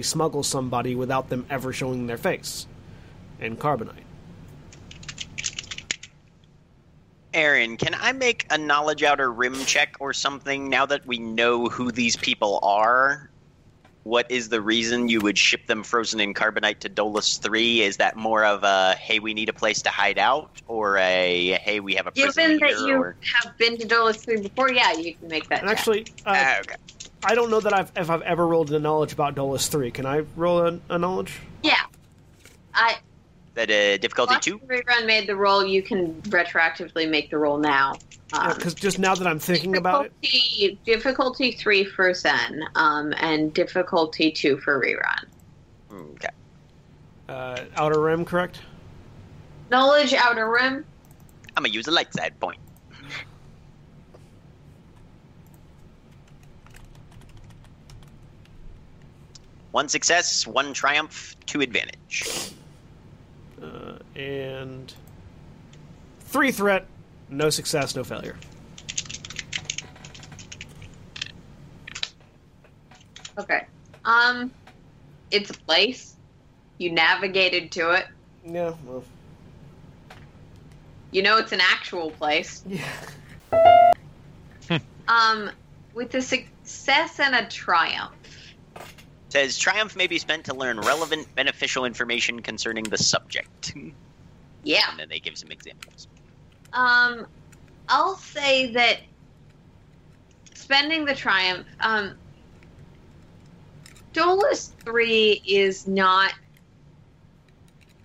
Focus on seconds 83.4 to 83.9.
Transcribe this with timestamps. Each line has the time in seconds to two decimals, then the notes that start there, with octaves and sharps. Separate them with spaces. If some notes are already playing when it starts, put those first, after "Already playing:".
83.53 E5
83.65 F5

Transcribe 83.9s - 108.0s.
yeah. Um, with a success and a triumph. Says triumph may be spent to learn relevant, beneficial information concerning the subject. Yeah. And then they give some examples. Um, I'll say that spending the triumph, um, Dolus 3 is not,